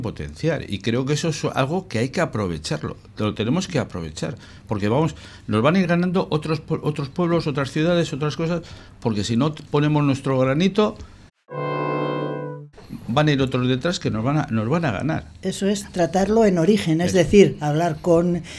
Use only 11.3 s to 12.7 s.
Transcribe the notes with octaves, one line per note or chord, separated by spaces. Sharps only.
B1 A2 D3 B4 C5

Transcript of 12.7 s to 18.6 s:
van a ir otros detrás que nos van a, nos van a ganar. Eso es tratarlo en origen, es decir, hablar con,